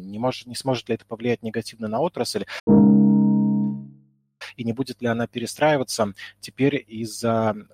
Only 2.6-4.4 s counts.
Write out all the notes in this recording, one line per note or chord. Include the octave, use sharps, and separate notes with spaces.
C#3 G#3 D#4 A#4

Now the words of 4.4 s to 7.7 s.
и не будет ли она перестраиваться теперь из-за